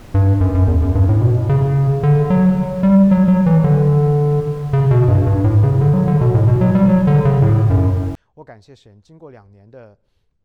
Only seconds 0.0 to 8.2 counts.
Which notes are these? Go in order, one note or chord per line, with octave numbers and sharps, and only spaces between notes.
G2
F#2
F#2
E2
F#2
G2
A2
B2
C#3
D3
F#3
G3
F#3
F#3
E3
D3
C#3
B2
G2
G2
A2
C#3
D3
F#3
D3
B2
A2
B2
F#3
G3
F#3
D3
C#3
A2
F#2